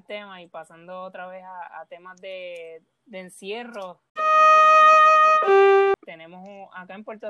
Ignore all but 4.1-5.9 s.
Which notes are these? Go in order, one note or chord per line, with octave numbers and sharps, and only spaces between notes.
D#5
G4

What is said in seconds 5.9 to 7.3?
tenemos un- acá en Puerto